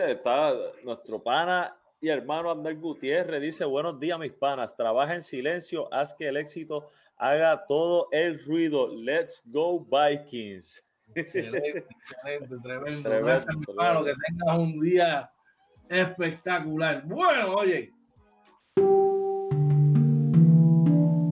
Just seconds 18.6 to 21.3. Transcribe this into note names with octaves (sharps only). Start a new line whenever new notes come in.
G4
D3
D3
A#3
E3
D4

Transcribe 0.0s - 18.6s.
está nuestro pana y hermano Abner Gutiérrez. Dice: Buenos días, mis panas. Trabaja en silencio, haz que el éxito haga todo el ruido. Let's go, Vikings. Excelente, excelente, tremendo. Gracias, hermano, que tengas un día espectacular. Bueno, oye.